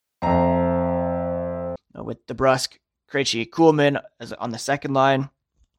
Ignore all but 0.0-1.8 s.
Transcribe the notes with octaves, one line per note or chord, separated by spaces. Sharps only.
F2 C5 E5 A#5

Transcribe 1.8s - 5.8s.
uh, with DeBrusk, Krejci, Kuhlman on the second line.